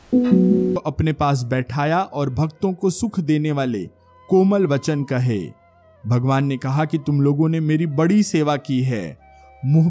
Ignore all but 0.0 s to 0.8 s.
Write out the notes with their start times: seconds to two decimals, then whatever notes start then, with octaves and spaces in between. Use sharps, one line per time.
0.12 B3
0.31 F#3
0.50 F#3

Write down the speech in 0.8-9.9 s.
अपने पास बैठाया और भक्तों को सुख देने वाले कोमल वचन कहे। भगवान ने कहा कि तुम लोगों ने मेरी बड़ी सेवा की है। मुँह